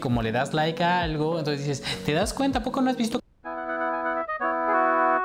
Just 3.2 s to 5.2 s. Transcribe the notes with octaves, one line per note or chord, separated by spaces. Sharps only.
B3 E4 G#5
F#5
F#5
F#5
G#5
F#5
E5
D#5
B3 E4 C#5
G#4
F#4